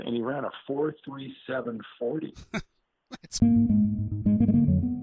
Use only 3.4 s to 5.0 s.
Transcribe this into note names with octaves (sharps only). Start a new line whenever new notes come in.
G#2 A#3
G#2
G#2 G#3
G#2
G#2
G#2
G#2 G#3
G#2 A#3
G#3
D3 A#3
F2 F#3
B3